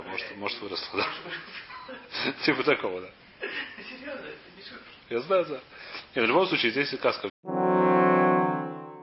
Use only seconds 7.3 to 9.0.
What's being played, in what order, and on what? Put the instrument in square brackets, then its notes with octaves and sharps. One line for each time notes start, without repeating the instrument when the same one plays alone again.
[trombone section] D3 E3 F#3 C4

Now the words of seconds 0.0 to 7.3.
может, может выросла, да. Типа такого, да. Серьезно, это не шутки. Я знаю, да. Нет, в любом случае, здесь сказка.